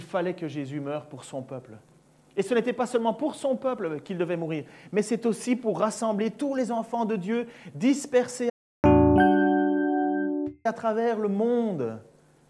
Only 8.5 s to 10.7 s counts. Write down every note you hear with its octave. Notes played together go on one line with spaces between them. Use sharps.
E2 A2 D4 F#4
G3 F#5 G6